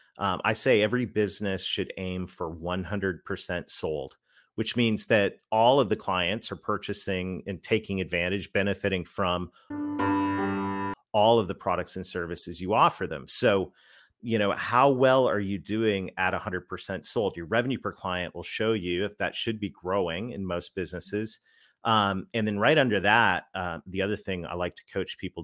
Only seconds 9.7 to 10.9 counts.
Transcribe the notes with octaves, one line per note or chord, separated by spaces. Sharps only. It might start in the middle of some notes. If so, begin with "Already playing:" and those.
Already playing: G2 D4
G2
G3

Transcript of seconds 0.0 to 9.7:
Um, I say every business should aim for 100% sold, which means that all of the clients are purchasing and taking advantage, benefiting from